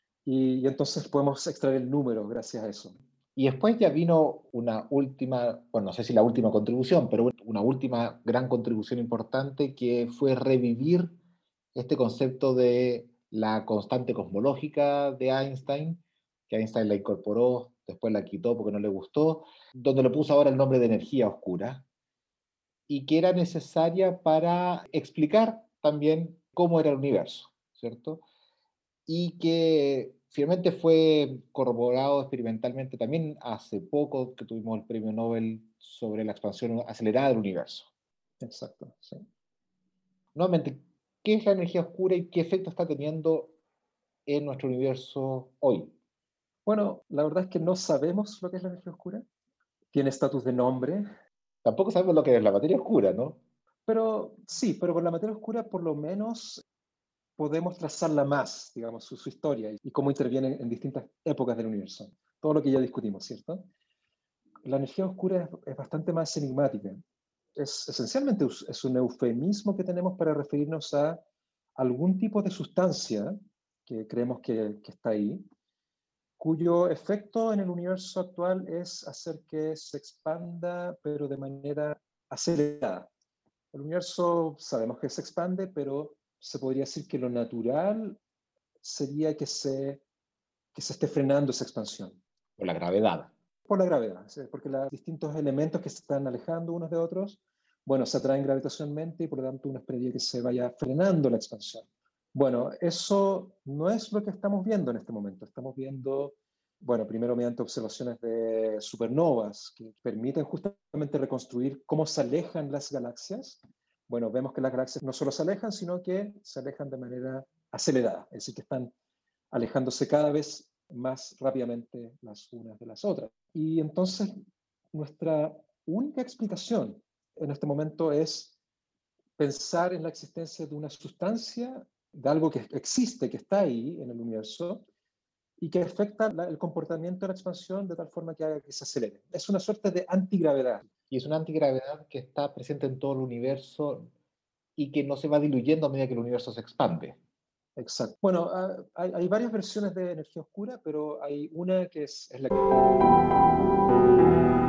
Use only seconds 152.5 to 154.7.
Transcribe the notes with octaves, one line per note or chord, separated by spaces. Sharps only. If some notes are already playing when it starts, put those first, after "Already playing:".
Already playing: G3 A4 C5
B2 E5 G5
E2 G5 B5
E2 G5 B5
G3
B2
E2